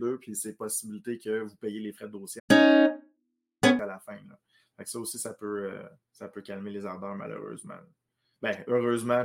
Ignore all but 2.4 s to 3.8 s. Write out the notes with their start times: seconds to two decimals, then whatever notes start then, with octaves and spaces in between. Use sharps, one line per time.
2.50 C#4 D#4
3.63 B3 C#4